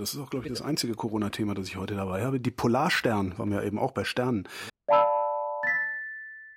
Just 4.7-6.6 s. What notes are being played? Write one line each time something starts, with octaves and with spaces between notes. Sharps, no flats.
D5 F5 A5 B5 E6
A6 B6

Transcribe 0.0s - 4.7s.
Das ist auch, glaube ich, das einzige Corona Nicht-Corona-Thema, das ich heute dabei habe. Die Polarstern, waren wir ja eben auch bei Sternen.